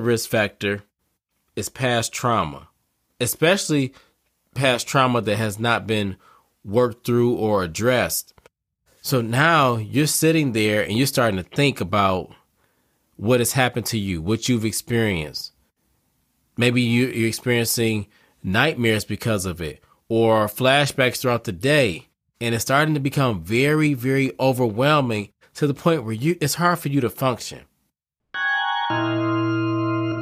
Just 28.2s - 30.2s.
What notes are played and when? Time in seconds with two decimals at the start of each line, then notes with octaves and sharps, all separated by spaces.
28.34 G5 G#5 A#5 C#6 F#6 G#6
28.90 A#2 E4 D#5 C6 F6